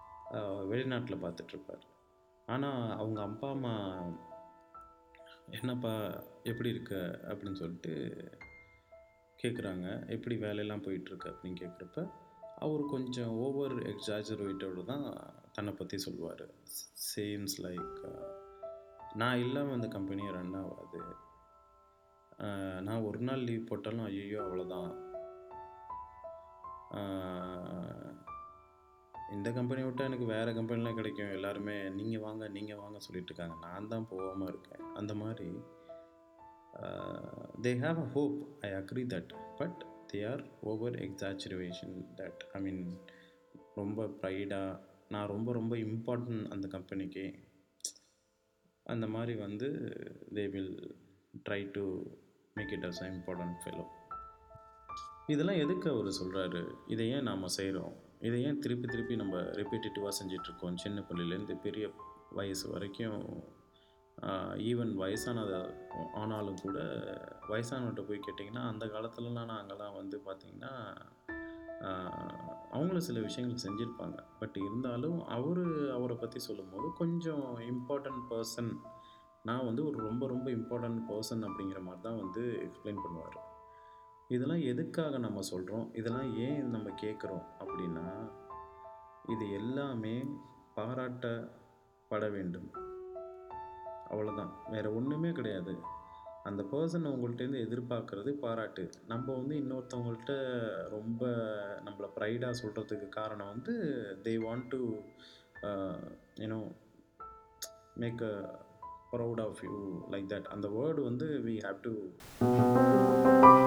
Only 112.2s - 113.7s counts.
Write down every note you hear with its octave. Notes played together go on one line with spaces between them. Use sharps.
B2
B2
C4
G3
C4
C4
C3 B5 D6